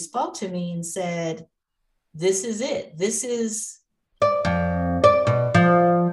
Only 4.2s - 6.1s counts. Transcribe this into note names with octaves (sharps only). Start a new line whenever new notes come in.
D5
F2
D5
B2
F3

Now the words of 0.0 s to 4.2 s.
spoke to me and said, This is it. This is